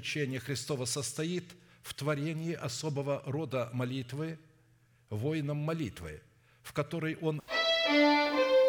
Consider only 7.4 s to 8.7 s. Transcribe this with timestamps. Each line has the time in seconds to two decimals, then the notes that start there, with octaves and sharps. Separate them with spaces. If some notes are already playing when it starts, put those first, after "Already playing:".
7.51 E5
7.87 D4
8.34 C5